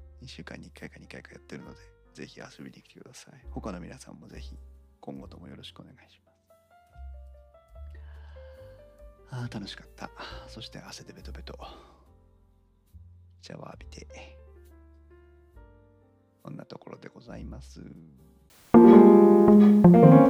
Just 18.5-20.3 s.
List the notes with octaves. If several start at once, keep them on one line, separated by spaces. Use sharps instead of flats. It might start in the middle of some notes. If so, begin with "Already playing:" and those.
F3 A#3
G3
G#3
G#3
F3
A#3
D#3 C4
C#4